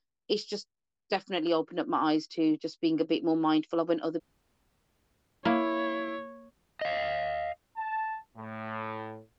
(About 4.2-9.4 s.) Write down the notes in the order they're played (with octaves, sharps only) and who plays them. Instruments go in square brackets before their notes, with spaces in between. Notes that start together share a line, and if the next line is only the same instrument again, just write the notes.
[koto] A#3 [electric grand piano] E4 [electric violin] C#5
[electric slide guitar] D#5 F5
[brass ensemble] A5
A2